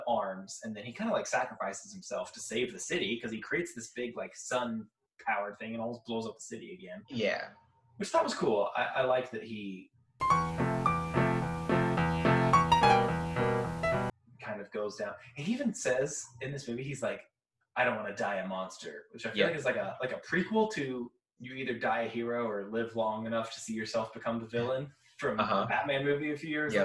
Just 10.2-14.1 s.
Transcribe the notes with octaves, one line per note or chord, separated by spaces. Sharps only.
C6
E2 C#6
C3 F3 A3
E2 D6
C3 F3 A3
E2
C3 F3 A3
E2
C3 F3 A3
E2 C#6
A#5
B2 G3 A#3 G#5
G5
E2
B2 G3 A#3
E2
E5
B2 G3